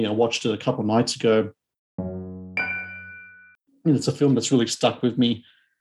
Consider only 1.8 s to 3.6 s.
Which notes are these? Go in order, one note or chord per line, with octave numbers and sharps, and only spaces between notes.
F#2
F#6 D7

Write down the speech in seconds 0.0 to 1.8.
I watched it a couple nights ago,